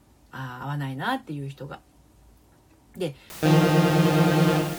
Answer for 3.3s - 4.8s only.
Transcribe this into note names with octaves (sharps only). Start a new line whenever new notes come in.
D#3 F3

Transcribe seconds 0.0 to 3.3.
ああ合わないなっていう人が。で